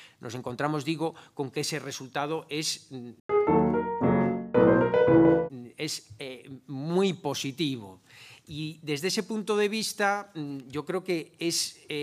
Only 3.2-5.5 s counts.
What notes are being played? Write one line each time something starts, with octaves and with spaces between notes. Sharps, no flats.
G#4
D#2 D#3 F#3 A4
A#4
F#1 F2 C#3 F#3
B1 A2 F#3 B4
C5
A#4
B4
D2 C#3 E3 B4
B4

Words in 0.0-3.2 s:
nos encontramos, digo, con que ese resultado es,